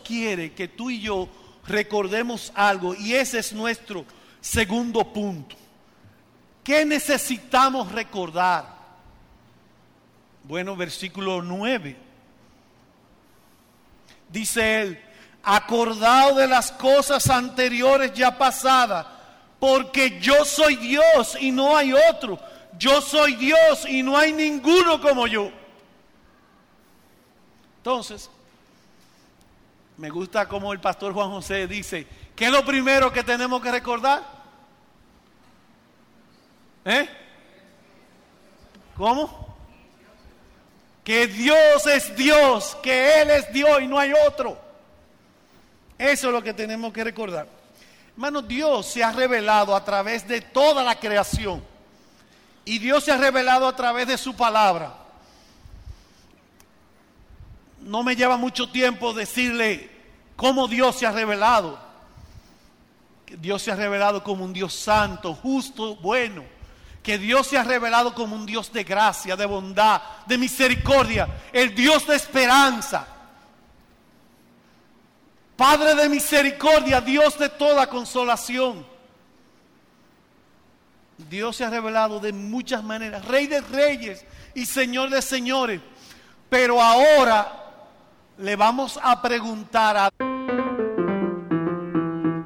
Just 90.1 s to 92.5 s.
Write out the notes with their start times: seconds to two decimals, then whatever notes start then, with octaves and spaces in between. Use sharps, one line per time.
90.20 C4
90.48 B3
90.58 C4
90.67 B3
90.79 A3
90.98 F3
91.08 G3
91.22 F3
91.51 E3
91.67 F3
91.95 E3
92.24 E3